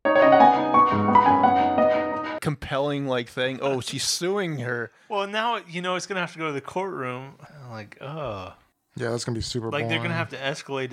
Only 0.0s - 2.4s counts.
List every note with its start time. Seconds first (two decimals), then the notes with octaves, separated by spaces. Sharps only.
0.05 D#4 C#5
0.16 C#5
0.22 C#3 D#5
0.32 F#5
0.40 B3 G#5
0.57 D#4
0.74 B3 C#6
0.92 G#2
1.08 B3
1.15 B5
1.25 F#2 G#5
1.43 B3 F#5
1.60 D#4
1.78 B3 D#5
1.95 D#4
2.12 D#4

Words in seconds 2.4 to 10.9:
compelling like thing. Oh, she's suing her. well, now you know it's gonna have to go to the courtroom. I'm like, oh, Yeah, that's gonna be super. like they're gonna have to escalate